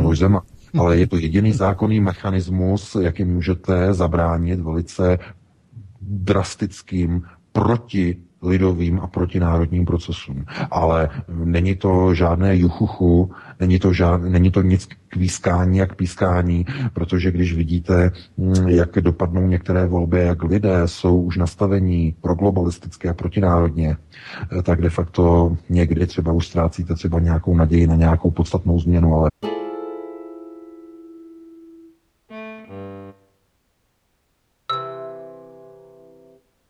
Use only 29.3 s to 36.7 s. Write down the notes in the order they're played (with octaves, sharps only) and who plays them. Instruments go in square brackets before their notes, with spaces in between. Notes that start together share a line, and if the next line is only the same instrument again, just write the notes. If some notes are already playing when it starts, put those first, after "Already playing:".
[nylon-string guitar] E4 F4 G#4 A4 C5 D5
[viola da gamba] A3
G2
[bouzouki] C3 E3 [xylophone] E6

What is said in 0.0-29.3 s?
Miloš Zeman ale je to jediný zákonný mechanismus, jakým můžete zabránit velice drastickým proti lidovým a protinárodním procesům. Ale není to žádné juchuchu, není to, žád, není to nic k pískání jak pískání, protože když vidíte, mm, jak dopadnou některé volby, jak lidé jsou už nastavení pro globalistické a protinárodně, tak de facto někdy třeba už ztrácíte třeba nějakou naději na nějakou podstatnou změnu, ale